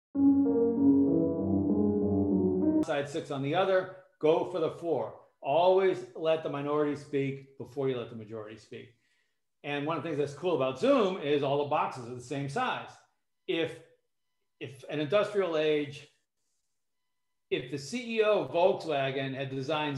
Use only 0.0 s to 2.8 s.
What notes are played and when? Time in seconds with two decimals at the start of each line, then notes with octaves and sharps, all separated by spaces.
0.15 C#4
0.45 A#3
0.77 C#3
1.07 E3
1.38 G2
1.69 G#3
2.00 G2
2.31 F#3
2.62 D#4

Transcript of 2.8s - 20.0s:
side, six on the other, go for the four. Always let the minority speak before you let the majority speak. And one of the things that's cool about Zoom is all the boxes are the same size. If if an industrial age, if the CEO of Volkswagen had designed